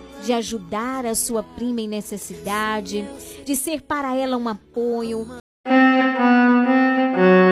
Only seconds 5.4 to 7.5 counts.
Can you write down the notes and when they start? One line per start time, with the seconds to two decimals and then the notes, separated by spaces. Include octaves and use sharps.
5.67 C4
6.17 B3
6.65 C4
7.15 F#3